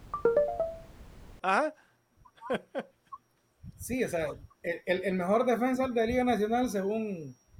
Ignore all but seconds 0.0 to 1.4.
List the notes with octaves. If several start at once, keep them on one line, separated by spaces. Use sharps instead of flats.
D6
A#4
D5
F5
E5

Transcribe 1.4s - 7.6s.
Ajá. Sí, o sea, el, el, mejor defensa de Liga Nacional según